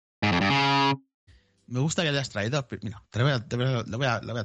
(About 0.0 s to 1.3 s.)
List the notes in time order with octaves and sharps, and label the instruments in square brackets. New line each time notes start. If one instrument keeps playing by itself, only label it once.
[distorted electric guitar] G#2
F2
G2
C#3